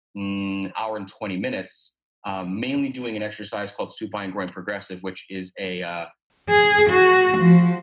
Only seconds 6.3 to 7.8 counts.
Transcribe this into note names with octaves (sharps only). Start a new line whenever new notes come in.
G#4
F#4
F3